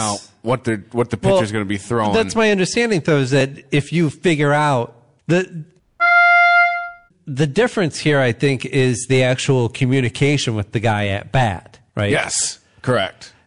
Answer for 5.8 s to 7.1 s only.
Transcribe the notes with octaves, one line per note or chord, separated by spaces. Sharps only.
F5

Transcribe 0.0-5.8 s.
out what the what the Well, pitcher's going to be throwing. That's my understanding, though, is that if you figure out the